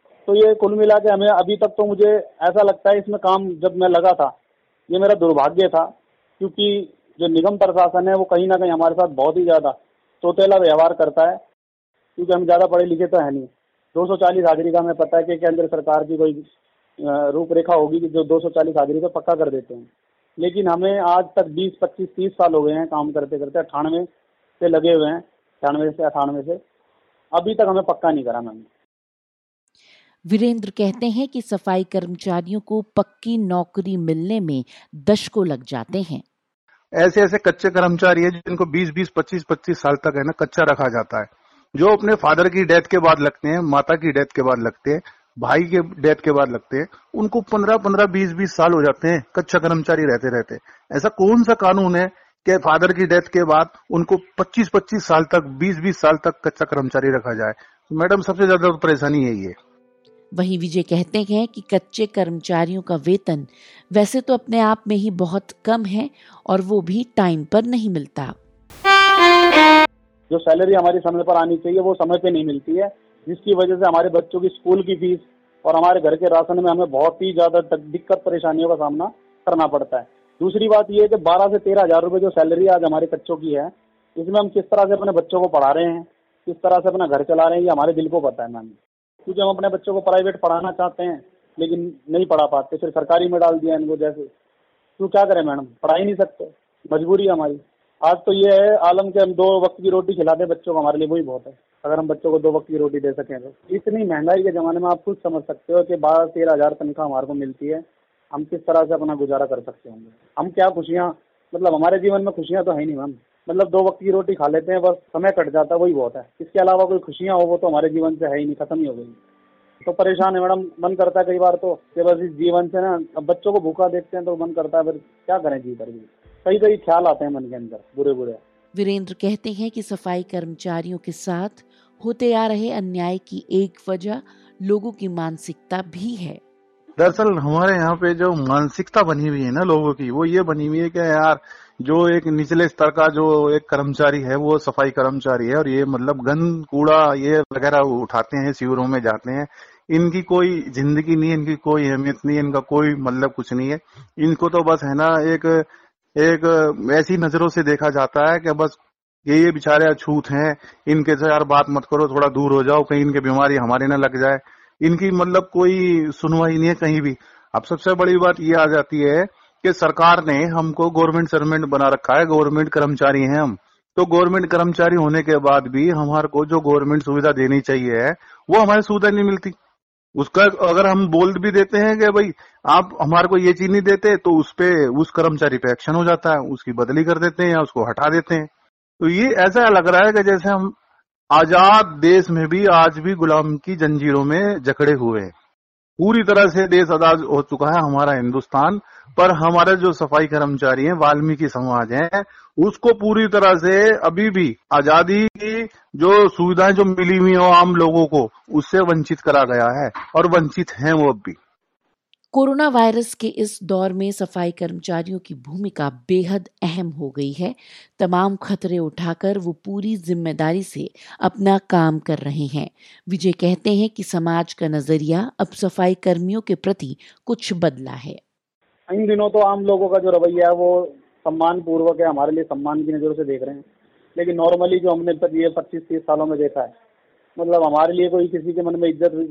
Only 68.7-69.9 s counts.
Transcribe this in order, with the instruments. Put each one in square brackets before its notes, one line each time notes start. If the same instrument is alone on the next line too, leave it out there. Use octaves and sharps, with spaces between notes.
[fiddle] G4
F4
D#4